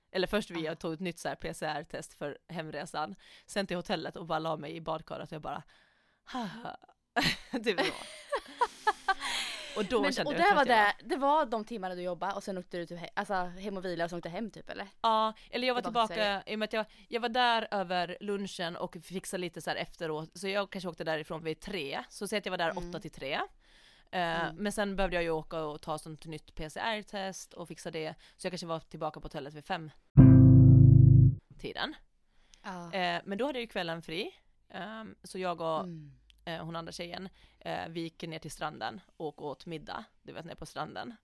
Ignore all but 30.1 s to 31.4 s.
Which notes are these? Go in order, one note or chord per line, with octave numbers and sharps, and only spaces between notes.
G#1 C3 E3 C4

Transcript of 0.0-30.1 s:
Eller först vi jag tog ett nytt så PCR-test för hemresan. Sen till hotellet och bara la mig i badkaret och jag bara typ så. Och då Men, kände och jag hur det var det, det var de timmarna du jobbade och sen åkte du typ he- alltså, hem och vila och sen åkte hem typ eller? Ja, eller jag var Tillbaka till tillbaka, i och med att jag, jag var där över lunchen och fixade lite så här efteråt, så jag kanske åkte därifrån vid tre, så säg att jag var där Mm. åtta till tre. Eh, Men sen behövde jag ju åka och ta sånt nytt PCR-test och fixa det, så jag kanske var tillbaka på hotellet vid fem